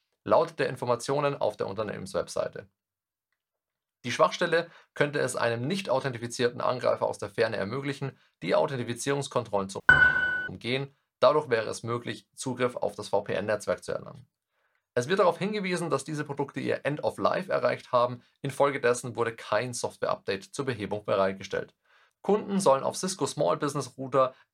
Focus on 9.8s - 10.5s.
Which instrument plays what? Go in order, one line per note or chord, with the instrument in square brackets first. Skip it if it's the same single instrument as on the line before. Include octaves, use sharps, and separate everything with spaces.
[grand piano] F#6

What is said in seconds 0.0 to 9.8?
laut der Informationen auf der Unternehmenswebseite. Die Schwachstelle könnte es einem nicht authentifizierten Angreifer aus der Ferne ermöglichen, die Authentifizierungskontrollen zu